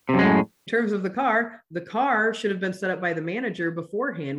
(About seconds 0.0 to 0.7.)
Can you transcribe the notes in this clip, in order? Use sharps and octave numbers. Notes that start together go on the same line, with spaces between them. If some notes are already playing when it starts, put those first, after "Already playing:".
F#2 A2 C3 G#3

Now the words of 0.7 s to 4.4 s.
terms of the car, the car should have been set up by the manager beforehand,